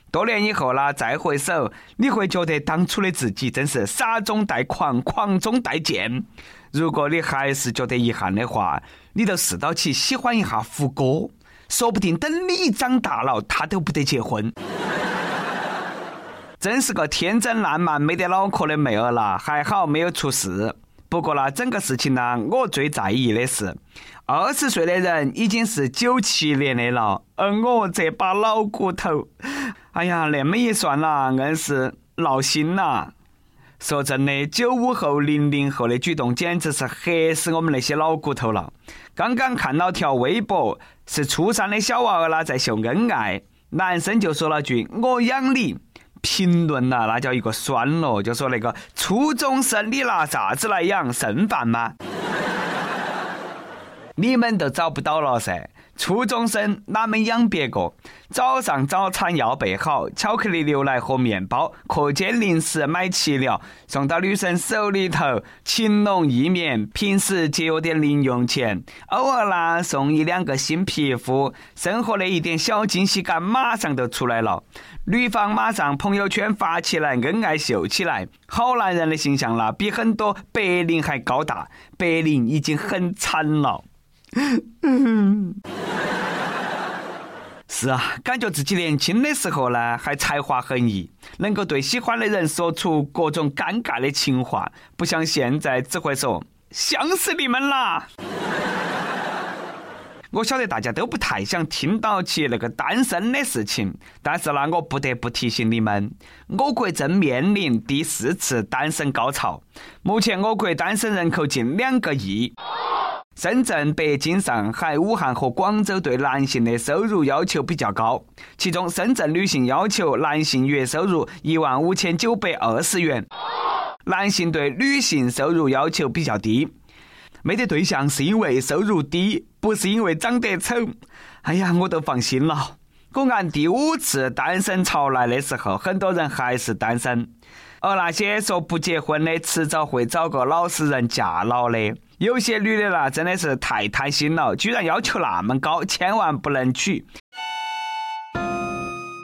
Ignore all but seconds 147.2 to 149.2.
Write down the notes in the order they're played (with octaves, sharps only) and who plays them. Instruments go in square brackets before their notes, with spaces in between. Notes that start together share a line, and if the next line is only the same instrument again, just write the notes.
[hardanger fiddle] F#5 A5
[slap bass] E1 C2 G#3 [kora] F4 [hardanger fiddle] D#6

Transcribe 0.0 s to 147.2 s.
多年以后呢，再回首，你会觉得当初的自己真是傻中带狂，狂中带贱。如果你还是觉得遗憾的话，你就试到起喜欢一下胡歌，说不定等你长大了，他都不得结婚。真是个天真烂漫、没得脑壳的妹儿啦，还好没有出事。不过呢，整个事情呢，我最在意的是，二十岁的人已经是九七年的了，而我这把老骨头，哎呀，那么一算啦，硬是闹心呐。说真的，九五后、零零后的举动简直是吓死我们那些老骨头了。刚刚看到条微博，是初三的小娃儿啦在秀恩爱，男生就说了句“我养你”。评论呐，那叫一个酸咯，就说那个初中生，你拿啥子来养剩饭吗？你们都找不到了噻。初中生哪们养别个？早上早餐要备好，巧克力牛奶和面包，课间零食买齐了，送到女生手里头，情浓意绵。平时节约点零用钱，偶尔啦送一两个新皮肤，生活的一点小惊喜感马上就出来了。女方马上朋友圈发起来，恩爱秀起来，好男人的形象啦，比很多白领还高大。白领已经很惨了。是啊，感觉自己年轻的时候呢，还才华横溢，能够对喜欢的人说出各种尴尬的情话，不像现在只会说“想死你们啦”。我晓得大家都不太想听到起那个单身的事情，但是呢，我不得不提醒你们，我国正面临第四次单身高潮，目前我国单身人口近两个亿。深圳、北京、上海、武汉和广州对男性的收入要求比较高，其中深圳女性要求男性月收入一万五千九百二十元，男性对女性收入要求比较低。没得对象是因为收入低，不是因为长得丑。哎呀，我都放心了。果然，第五次单身潮来的时候，很多人还是单身。而那些说不结婚的，迟早会找个老实人嫁了的。有些女的啦，真的是太贪心了，居然要求那么高，千万不能娶。